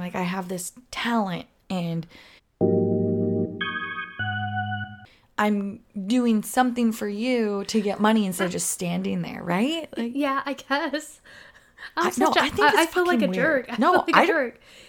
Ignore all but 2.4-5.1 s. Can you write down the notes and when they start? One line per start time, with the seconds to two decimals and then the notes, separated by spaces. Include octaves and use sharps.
2.61 G#2 F3 F#3 A#3 D#4 G4
3.61 C#6 D#6 G6 G#6
4.19 G#2 F#5 F#6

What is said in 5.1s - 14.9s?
I'm doing something for you to get money instead of just standing there, right? Uh, like yeah, I guess. I'm I- no, a, I think I, I feel like a fucking jerk. weird. I No, feel like a I don't- jerk.